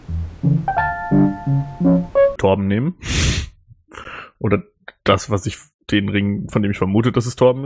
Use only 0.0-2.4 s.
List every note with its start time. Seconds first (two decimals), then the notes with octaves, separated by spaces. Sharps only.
0.09 E2
0.43 C#3 E3
0.68 G5
0.77 D2 F5 A5
1.11 D3 G3 D4
1.47 C#3
1.80 F3 C#4
2.15 C#5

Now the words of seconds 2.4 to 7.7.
Torben nehmen. Oder das, was ich, den Ring, von dem ich vermute, dass es Torben